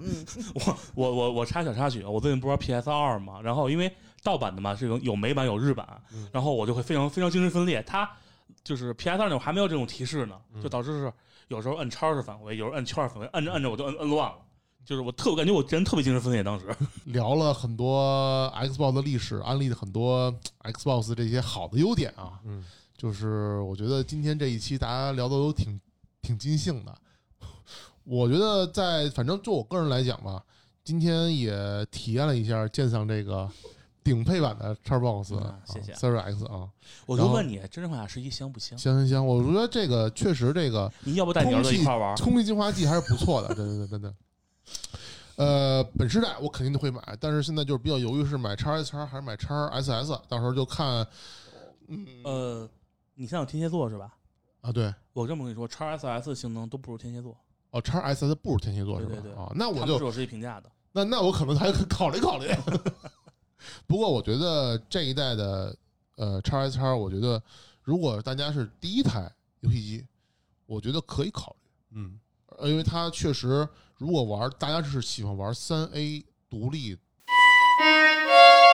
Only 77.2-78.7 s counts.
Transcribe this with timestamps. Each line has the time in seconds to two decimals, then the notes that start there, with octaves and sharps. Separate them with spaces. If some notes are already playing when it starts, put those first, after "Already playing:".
77.30 B5
77.80 D#4
78.27 C#5 F5